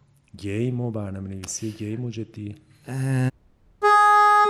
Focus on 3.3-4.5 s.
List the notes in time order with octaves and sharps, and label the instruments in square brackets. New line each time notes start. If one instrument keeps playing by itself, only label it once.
[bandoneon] G#4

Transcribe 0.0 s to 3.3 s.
game و برنامه نویسی game و جدی؟